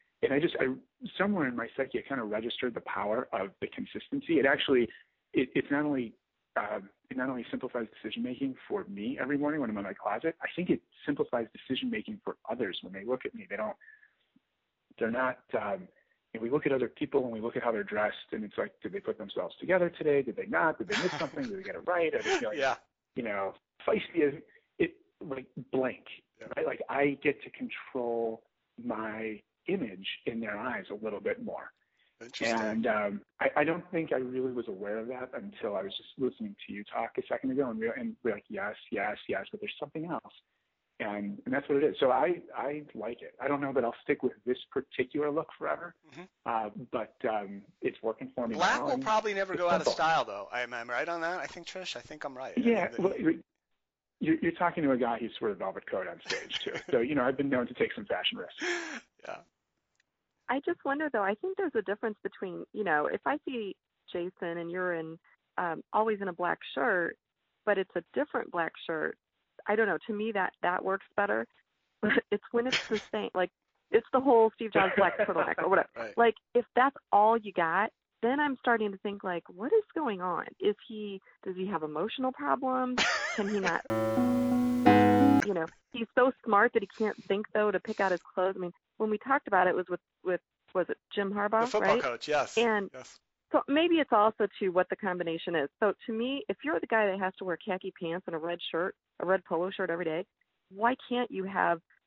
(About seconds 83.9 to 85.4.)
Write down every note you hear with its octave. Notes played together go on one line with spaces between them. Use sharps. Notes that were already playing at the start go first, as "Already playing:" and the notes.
Already playing: A2 F4 C#5
B3
B3
G#2 B4
C#4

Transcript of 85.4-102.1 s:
You know, he's so smart that he can't think though to pick out his clothes. I mean, when we talked about it, it was with with was it Jim Harbaugh, the football right? coach? Yes. And yes. so maybe it's also to what the combination is. So to me, if you're the guy that has to wear khaki pants and a red shirt, a red polo shirt every day, why can't you have?